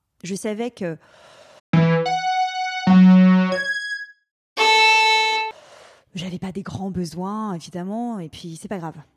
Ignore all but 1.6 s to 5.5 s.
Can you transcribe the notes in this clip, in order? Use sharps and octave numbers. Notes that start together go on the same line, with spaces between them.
E3
F#5
F#3
G#6
A4